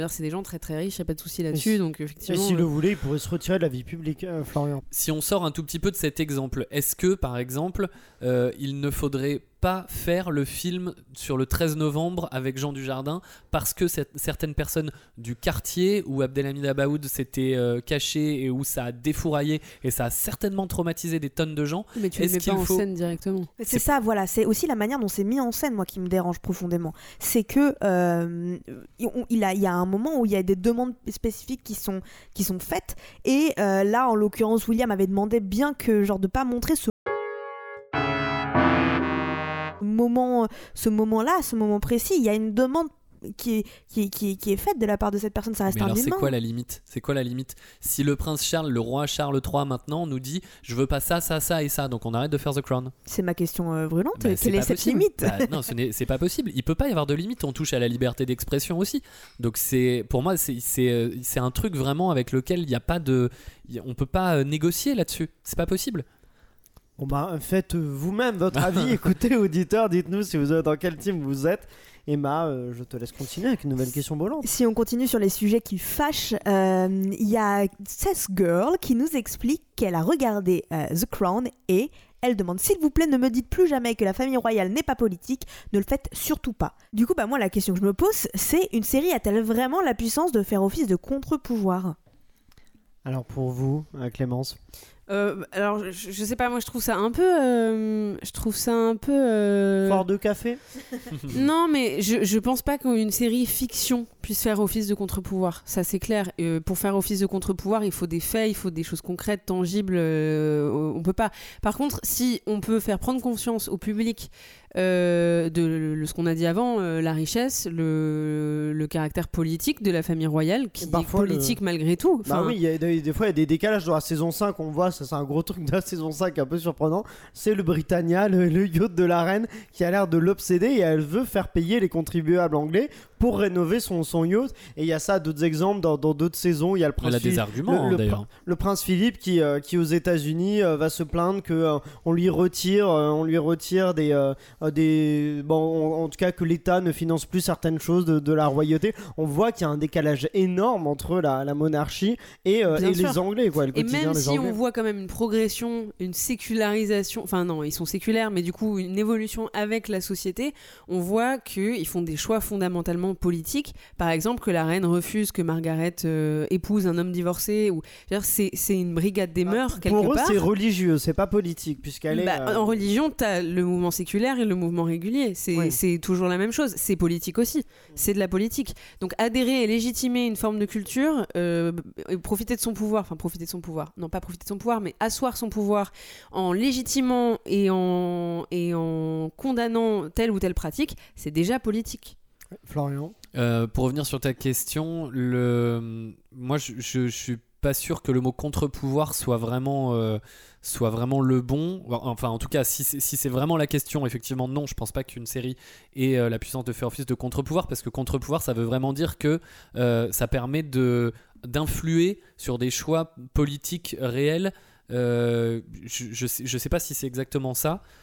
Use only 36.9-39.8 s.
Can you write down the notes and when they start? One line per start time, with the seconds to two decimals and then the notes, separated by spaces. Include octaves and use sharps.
37.06 G#4 A#4 C#5
37.93 D2 A2 C#3 E5
38.55 F2 B2 D3 E3 C4 E4 F4
38.99 D#3 G3